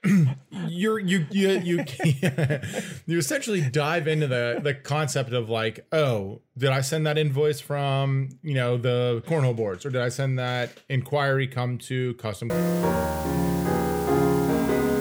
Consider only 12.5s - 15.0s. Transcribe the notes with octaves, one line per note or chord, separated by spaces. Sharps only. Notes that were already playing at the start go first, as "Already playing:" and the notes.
Already playing: G#2 F3 B4 D#5
D#2 A#4 C#5
C#3 F3
D#2 G#4 B4
C#3 F3 F4 G#4
C#2 A#3
G#3 B3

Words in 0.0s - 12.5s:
you're you you you you essentially dive into the the concept of like, oh, did I send that invoice from you know the cornhole boards, or did I send that inquiry come to custom